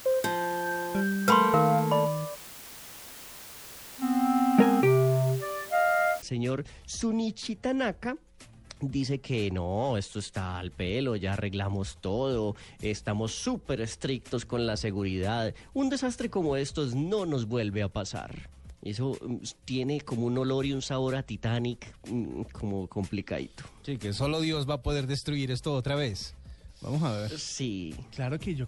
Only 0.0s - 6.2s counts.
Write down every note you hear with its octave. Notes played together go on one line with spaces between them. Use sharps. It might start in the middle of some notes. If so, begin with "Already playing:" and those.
C5
F3 G6
G3
A3 A#3 B4 B5 C6
D#3 A#4 F5
D5 B5
B3 C4
G#3 A#4 G#5
C3 G4
D5
D#5 F5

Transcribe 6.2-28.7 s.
señor Sunichi Tanaka, dice que no, esto está al pelo, ya arreglamos todo, estamos súper estrictos con la seguridad. Un desastre como estos no nos vuelve a pasar. Eso mm, tiene como un olor y un sabor a Titanic mm, como complicadito. Sí, que solo Dios va a poder destruir esto otra vez. Vamos a ver. Sí. Claro que yo